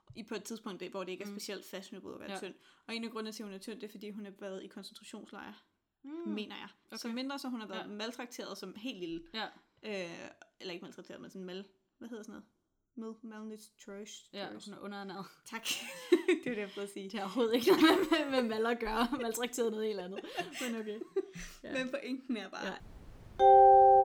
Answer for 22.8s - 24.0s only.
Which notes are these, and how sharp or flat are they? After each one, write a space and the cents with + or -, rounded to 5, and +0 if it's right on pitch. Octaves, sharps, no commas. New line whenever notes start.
G4 +0 C5 +5 G5 +0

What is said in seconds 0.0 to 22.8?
i på et tidspunkt, det- hvor det ikke er specielt fashionable at være Ja. tynd. Og en af grundene til, at hun er tynd, det er, fordi hun har været i koncentrationslejre, mm. mener jeg. Okay. Så mindre, så hun har været Ja. maltrakteret som helt lille. ja. Øh, eller ikke maltrakteret, men sådan mal... Hvad hedder sådan noget? Mal, malnutrition. ja hun er underernæret. Tak. det er det, jeg prøvede at sige. Det har overhovedet ikke noget med, med mal at gøre. Maltrakteret noget helt andet. Men okay. Ja. Men pointen er bare, Ja.